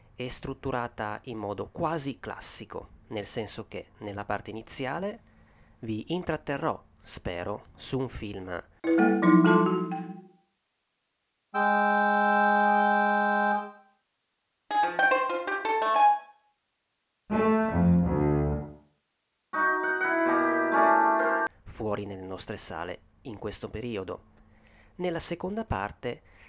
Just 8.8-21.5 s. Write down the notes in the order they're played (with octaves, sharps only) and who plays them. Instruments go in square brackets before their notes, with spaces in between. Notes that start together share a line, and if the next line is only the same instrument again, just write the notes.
[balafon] E4 B4
G3 A#3 A4 F#5
F3 F#3 D#4 E4 C6
G3 F4 A4 A5 C6 D6
F#4
G5
[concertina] G#3 G5 E6
[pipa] G#4
F3
G5
C5
F4
G4
A4
A3
G#5
[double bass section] A3
F2
D2
[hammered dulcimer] D#4 F#4
F#5
E4 F#5
B2 A#3 G4 A#5
A3 C#4 D4
A#4 C5